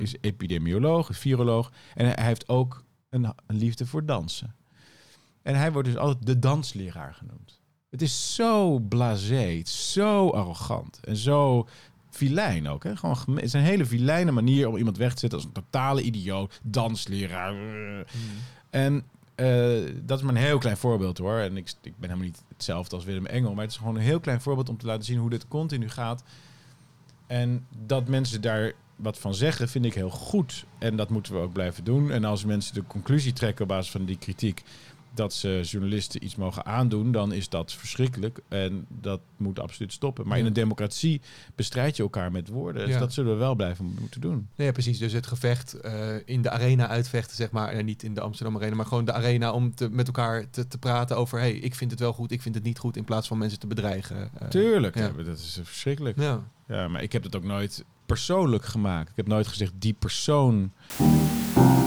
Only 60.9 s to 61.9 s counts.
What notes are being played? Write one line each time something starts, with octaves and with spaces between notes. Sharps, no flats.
D#2 D#3 G3
C2 C3 F3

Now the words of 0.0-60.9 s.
Is epidemioloog, is viroloog. En hij heeft ook een, een liefde voor dansen. En hij wordt dus altijd de dansleraar genoemd. Het is zo blasé, zo arrogant en zo filijn ook. Hè? Gewoon, het is een hele filijne manier om iemand weg te zetten als een totale idioot, dansleraar. En eh, dat is maar een heel klein voorbeeld hoor. En ik, ik ben helemaal niet hetzelfde als Willem Engel, maar het is gewoon een heel klein voorbeeld om te laten zien hoe dit continu gaat. En dat mensen daar wat van zeggen, vind ik heel goed. En dat moeten we ook blijven doen. En als mensen de conclusie trekken op basis van die kritiek dat ze journalisten iets mogen aandoen, dan is dat verschrikkelijk. En dat moet absoluut stoppen. Maar Ja. in een democratie bestrijd je elkaar met woorden. Dus Ja. dat zullen we wel blijven moeten doen. Nee, precies. Dus het gevecht eh, in de arena uitvechten, zeg maar. En niet in de Amsterdam Arena, maar gewoon de arena om te, met elkaar te, te praten over... hey, ik vind het wel goed, ik vind het niet goed, in plaats van mensen te bedreigen. Eh, Tuurlijk, ja. ja, dat is verschrikkelijk. Ja. Ja, maar ik heb dat ook nooit persoonlijk gemaakt. Ik heb nooit gezegd die persoon.